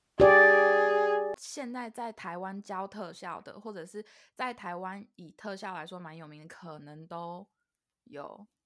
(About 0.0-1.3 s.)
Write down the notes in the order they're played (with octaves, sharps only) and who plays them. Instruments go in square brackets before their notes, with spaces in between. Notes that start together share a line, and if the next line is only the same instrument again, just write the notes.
[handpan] G4 D5 [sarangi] G#4